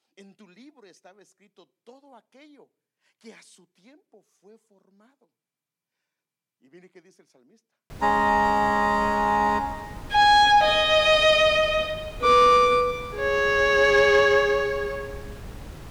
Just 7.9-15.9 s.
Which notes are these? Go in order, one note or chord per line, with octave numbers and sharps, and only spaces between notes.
G#3 C#4 A#5
G#5
D#5
B4 D6
G#4 C#5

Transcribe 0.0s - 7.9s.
En tu libro estaba escrito todo aquello que a su tiempo fue formado. Y mire que dice el salmista,